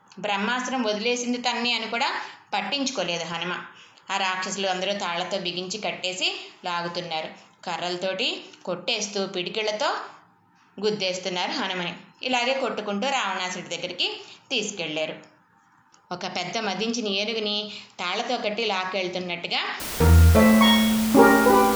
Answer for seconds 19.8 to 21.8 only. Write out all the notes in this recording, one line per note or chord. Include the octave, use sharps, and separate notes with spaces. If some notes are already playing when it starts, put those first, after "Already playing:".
E2 A#4
A3 C5 C#5 E5
A#5 C#6
C#4 G4 A#4
G4 B4